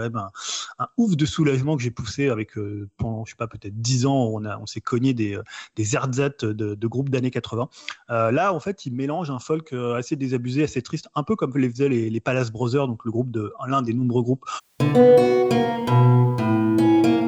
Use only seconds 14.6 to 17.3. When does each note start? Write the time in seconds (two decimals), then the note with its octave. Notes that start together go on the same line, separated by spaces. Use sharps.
14.80 D3
14.95 B3
15.17 F#4
15.51 A#3
15.87 B2
16.38 A2
16.78 C#4
17.04 A#3